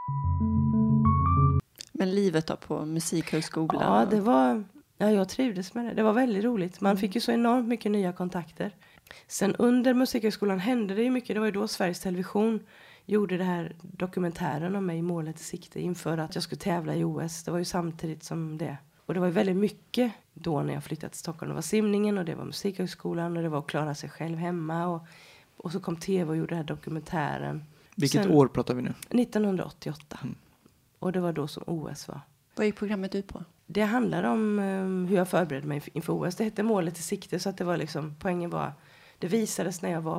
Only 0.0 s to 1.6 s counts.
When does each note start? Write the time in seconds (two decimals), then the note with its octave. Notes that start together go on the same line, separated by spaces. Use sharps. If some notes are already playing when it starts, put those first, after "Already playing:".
Already playing: B5
0.08 C#3
0.24 F2
0.41 A3
0.57 C#3
0.73 A3
0.89 C#3
1.05 F2 C#6
1.21 F2
1.26 D6
1.37 C#3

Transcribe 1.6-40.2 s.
Men livet då på Musikhögskolan? Ja, det var, ja, jag trivdes med det. Det var väldigt roligt. Man fick ju så enormt mycket nya kontakter. Sen under Musikhögskolan hände det ju mycket. Det var ju då Sveriges Television gjorde det här dokumentären om mig, Målet i sikte, inför att jag skulle tävla i OS. Det var ju samtidigt som det. Och det var ju väldigt mycket då när jag flyttade till Stockholm. Det var simningen och det var Musikhögskolan och det var att klara sig själv hemma. Och, och så kom tv och gjorde den här dokumentären. Vilket Sen- år pratar vi nu? 1988. Och det var då som OS var. Vad gick programmet ut på? Det handlar om um, hur jag förberedde mig inför OS. Det hette Målet i sikte så att det var liksom, poängen var, det visades när jag var